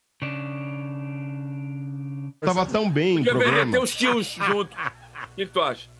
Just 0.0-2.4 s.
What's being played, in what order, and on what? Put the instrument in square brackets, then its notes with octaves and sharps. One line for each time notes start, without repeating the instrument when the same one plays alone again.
[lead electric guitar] C#3 D4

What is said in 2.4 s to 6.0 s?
Tava tão bem o Porque deveria programa. ter os tios junto. O que, que tu acha?